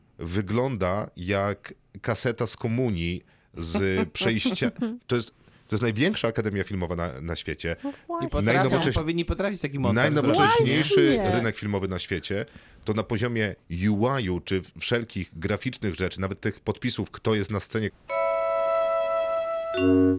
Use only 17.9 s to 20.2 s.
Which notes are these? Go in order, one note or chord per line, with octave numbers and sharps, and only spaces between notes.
C#5 E5 B5
F#2 C#4 F#4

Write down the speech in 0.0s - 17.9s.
wygląda jak kaseta z komunii z przejścia... To jest, to jest największa akademia filmowa na, na świecie. No I potrafią, Najnowocześ- powinni potrafić taki montaż. Najnowocześniejszy Właśnie. rynek filmowy na świecie, to na poziomie UI-u, czy wszelkich graficznych rzeczy, nawet tych podpisów, kto jest na scenie,